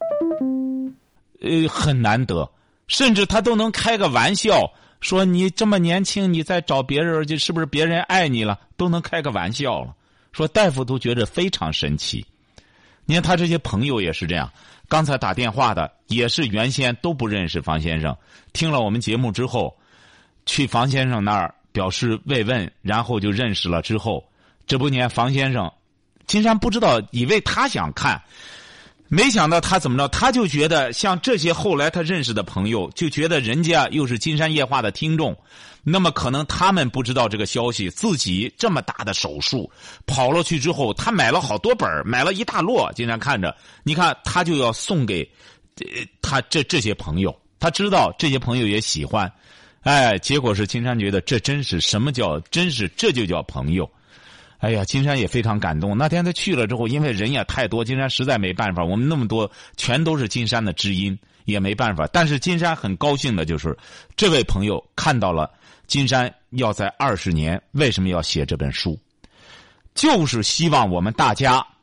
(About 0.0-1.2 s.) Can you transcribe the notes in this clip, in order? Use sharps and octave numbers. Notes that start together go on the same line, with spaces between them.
E5
D5
E4
D#5
C4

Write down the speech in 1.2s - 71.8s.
呃，很难得，甚至他都能开个玩笑，说你这么年轻，你再找别人，就是不是别人爱你了，都能开个玩笑了。说大夫都觉得非常神奇。你看他这些朋友也是这样，刚才打电话的也是原先都不认识房先生，听了我们节目之后，去房先生那儿表示慰问，然后就认识了。之后，这不年房先生，金山不知道，以为他想看。没想到他怎么着，他就觉得像这些后来他认识的朋友，就觉得人家又是金山夜话的听众，那么可能他们不知道这个消息，自己这么大的手术跑了去之后，他买了好多本买了一大摞。金山看着，你看他就要送给他这这些朋友，他知道这些朋友也喜欢，哎，结果是金山觉得这真是什么叫真是这就叫朋友。哎呀，金山也非常感动。那天他去了之后，因为人也太多，金山实在没办法。我们那么多，全都是金山的知音，也没办法。但是金山很高兴的就是，这位朋友看到了金山要在二十年为什么要写这本书，就是希望我们大家。